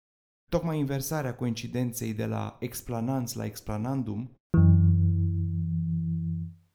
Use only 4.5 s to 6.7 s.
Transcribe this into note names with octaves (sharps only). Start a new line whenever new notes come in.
F#2 E3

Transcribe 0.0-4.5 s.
Tocmai inversarea coincidenței de la explanans la explanandum